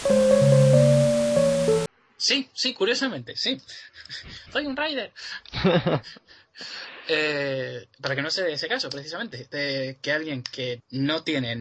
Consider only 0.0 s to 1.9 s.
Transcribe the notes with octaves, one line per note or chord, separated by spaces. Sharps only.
C#5
G#3 C5
C#5
C#3
C5
A#3 D5
A#3
E3 C#5
A4